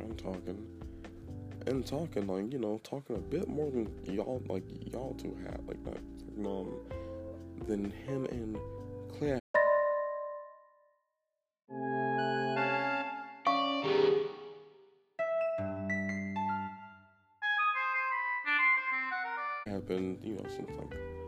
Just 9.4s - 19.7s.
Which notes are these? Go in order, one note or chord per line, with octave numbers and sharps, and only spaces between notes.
D5 D#5 B5 C6 A6 A#6
C3 A3 G#5
F#6
C#4 F5 A5
C#4 D5 F5 C#6
D#3 G3 B3 G4 G#4
E5
E7
G2
B6
C7
A5
F6
G#5
D#6
C5
C5
B5
D4
C6
C5
C4
F#5
A#4
D5